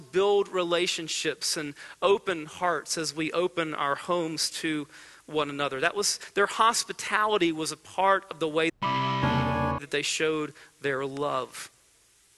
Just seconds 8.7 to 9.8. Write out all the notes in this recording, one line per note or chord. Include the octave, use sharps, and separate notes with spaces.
C3 G3 E4 B5 D6
E2 C#3 A#3 D4 C#5 G#5